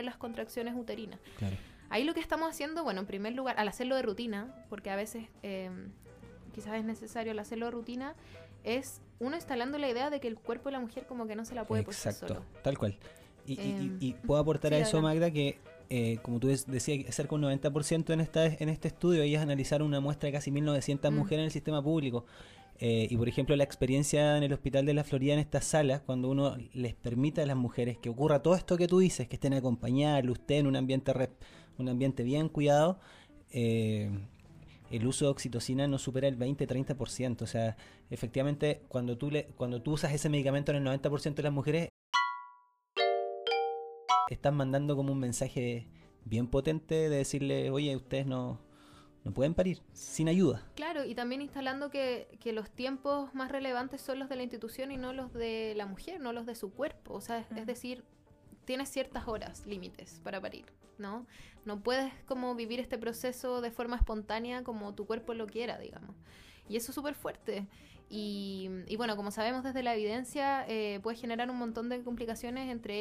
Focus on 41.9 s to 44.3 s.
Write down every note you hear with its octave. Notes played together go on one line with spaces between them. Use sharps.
B5 C#6 F6 B6
G4 A#4 D5 F5
A#4 G5
F#5 B5 C#6 E6